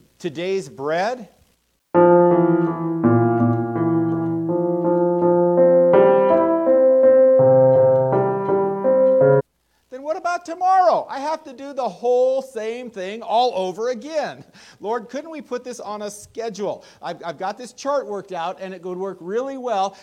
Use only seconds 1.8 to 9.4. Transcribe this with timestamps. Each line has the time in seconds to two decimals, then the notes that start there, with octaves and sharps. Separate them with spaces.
1.94 F3
2.31 E3
2.67 E3
3.04 A#2
3.40 A#2
3.76 E3
4.12 E3
4.49 F3
4.84 F3
5.22 F3
5.57 C4
5.93 G3
6.30 E4
6.66 C4
7.03 C4
7.39 C3
7.75 C3
8.12 G3
8.48 G3
8.84 C4
9.21 C#3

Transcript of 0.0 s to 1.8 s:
today's bread,